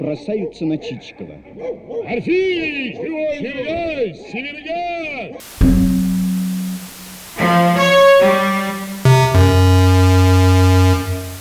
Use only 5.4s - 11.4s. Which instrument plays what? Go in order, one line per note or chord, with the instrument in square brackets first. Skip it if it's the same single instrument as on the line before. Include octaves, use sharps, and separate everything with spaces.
[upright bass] F#3 C4
[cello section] F3
C#5
G3
[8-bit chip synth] C3
F#2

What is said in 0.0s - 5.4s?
бросаются на Чичикова. Орфей, Сергей, Северга,